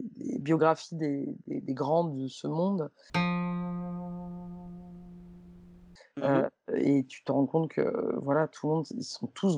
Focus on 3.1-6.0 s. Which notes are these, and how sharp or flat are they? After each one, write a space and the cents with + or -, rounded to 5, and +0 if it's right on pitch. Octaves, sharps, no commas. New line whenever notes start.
F3 +15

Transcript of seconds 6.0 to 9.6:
Mhm, euh, et tu te rends compte que voilà, tout le monde, ils sont tous